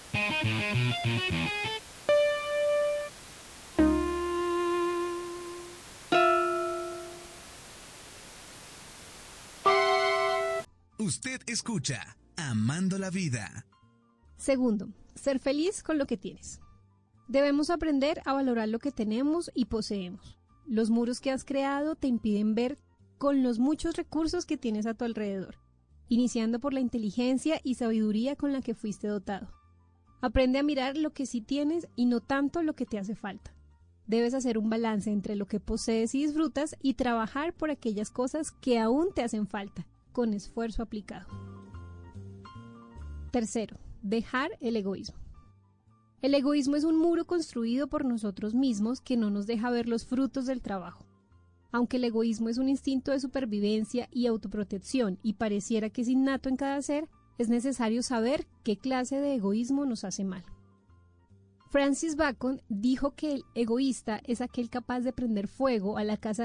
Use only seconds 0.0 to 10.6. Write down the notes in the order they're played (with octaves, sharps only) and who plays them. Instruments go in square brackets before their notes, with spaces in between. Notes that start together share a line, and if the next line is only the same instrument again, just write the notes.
[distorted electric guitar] G#3
D#4
A2
G#3
B2
F5
A#2
F#4
E2
G#4
A4
[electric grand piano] D5
[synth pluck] C#2 D#4 [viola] F4
[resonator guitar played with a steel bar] F4 E5
[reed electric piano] G4 [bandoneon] E5 [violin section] F#5 C6 [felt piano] D6